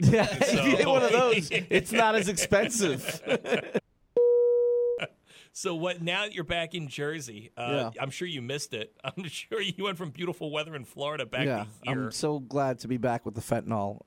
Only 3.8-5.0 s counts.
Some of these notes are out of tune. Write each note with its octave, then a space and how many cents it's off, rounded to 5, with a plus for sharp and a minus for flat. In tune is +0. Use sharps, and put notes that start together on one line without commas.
B4 -45